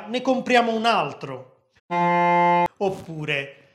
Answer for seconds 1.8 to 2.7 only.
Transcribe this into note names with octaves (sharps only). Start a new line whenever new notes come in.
F3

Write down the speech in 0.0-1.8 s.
Ne compriamo un altro.